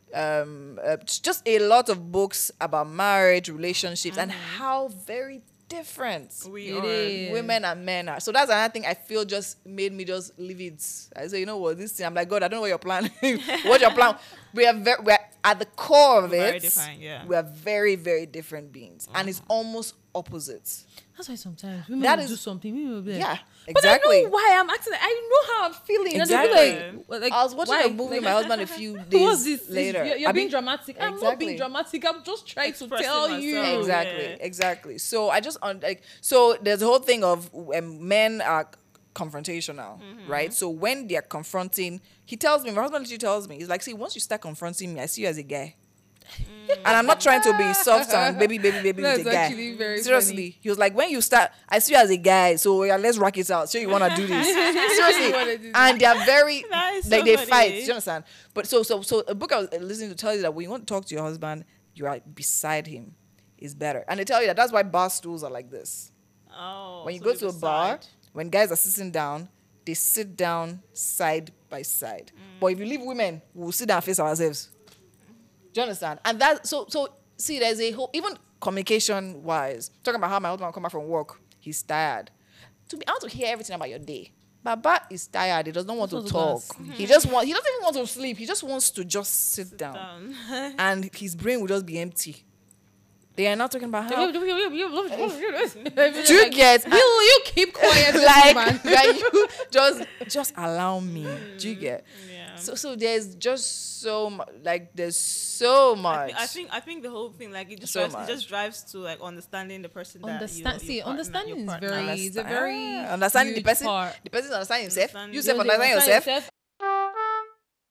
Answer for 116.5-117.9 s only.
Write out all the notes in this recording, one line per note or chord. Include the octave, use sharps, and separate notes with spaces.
G4
A4